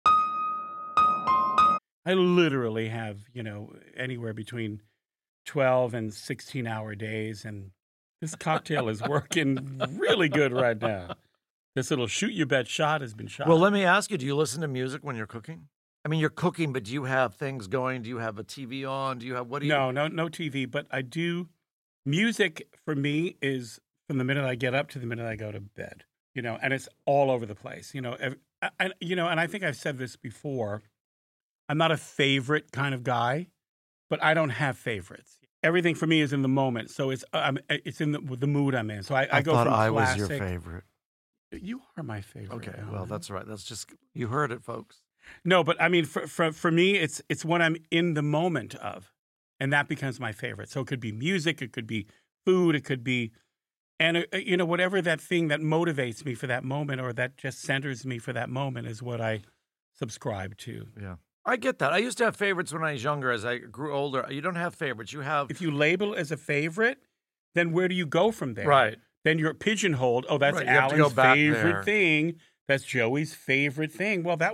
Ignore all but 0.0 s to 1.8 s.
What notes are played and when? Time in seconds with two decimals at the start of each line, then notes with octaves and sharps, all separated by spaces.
0.06 D#6
0.97 D#6
1.27 C6
1.58 D#6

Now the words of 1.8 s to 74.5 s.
I literally have you know anywhere between 12 and 16 hour days. And this cocktail is working really good right now. This little shoot your bet shot has been shot. Well, let me ask you do you listen to music when you're cooking? I mean, you're cooking, but do you have things going? Do you have a TV on? Do you have what do you no, no, no TV, but I do. Music for me is from the minute I get up to the minute I go to bed, you know, and it's all over the place, you know. ev- I, I- you know, and I think I've said this before. I'm not a favorite kind of guy, but I don't have favorites. Everything for me is in the moment, so it's uh, I'm, uh, it's in the, the mood I'm in. So I, I, I, go thought from I was your favorite. You are my favorite. Okay, well, that's right. That's just you heard it, folks. no, but I mean, for, for for me, it's it's what I'm in the moment of, and that becomes my favorite. So it could be music, it could be food, it could be, and uh, uh you know, whatever that thing that motivates me for that moment or that just centers me for that moment is what I subscribe to. Yeah, I get that. I used to have favorites when I was younger. As I grew older, you don't have favorites. You have If you label as a favorite, then where do you go from there? right. Then you're pigeonholed. Oh, that's Right, you have to Alan's favorite there. thing. That's Joey's favorite thing. Well, that